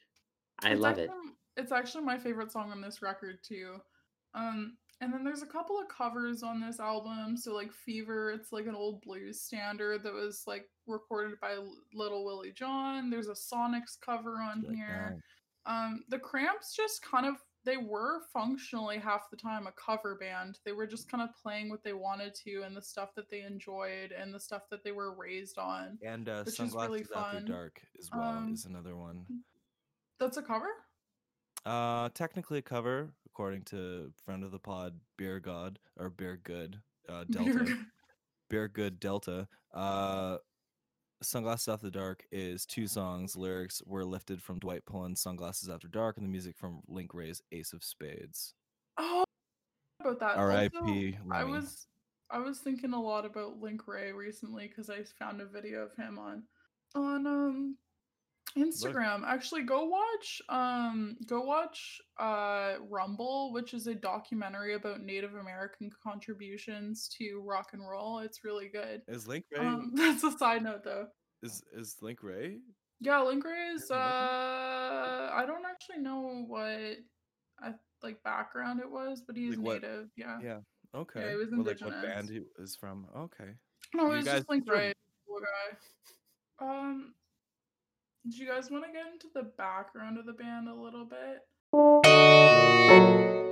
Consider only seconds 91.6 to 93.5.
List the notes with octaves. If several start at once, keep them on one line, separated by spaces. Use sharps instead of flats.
D4
D3 F#4 D#5
A#2
F#3 A4